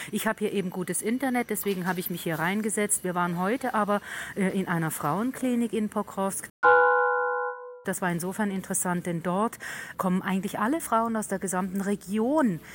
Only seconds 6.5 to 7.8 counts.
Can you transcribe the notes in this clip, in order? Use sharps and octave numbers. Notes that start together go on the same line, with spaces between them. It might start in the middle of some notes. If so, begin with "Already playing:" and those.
B4 G#5 B5 C6 F6 F#6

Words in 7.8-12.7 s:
Das war insofern interessant, denn dort kommen eigentlich alle Frauen aus der gesamten Region